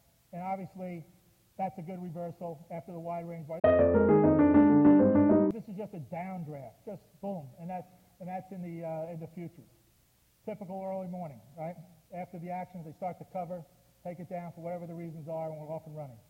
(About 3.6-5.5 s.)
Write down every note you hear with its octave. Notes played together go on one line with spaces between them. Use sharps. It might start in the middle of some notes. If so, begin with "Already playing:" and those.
F2 D#5
F2 D5
G#3 A#4
D#3 G#4
F2 D#4
F2 D4
G#3 D4
D3
G3 D4
G#2 C4
G#2 D4
G3 D#4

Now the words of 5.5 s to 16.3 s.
This is just a downdraft, just boom. And that's, and that's in, the, uh, in the futures. Typical early morning, right? After the actions, they start to cover, take it down for whatever the reasons are, and we're off and running.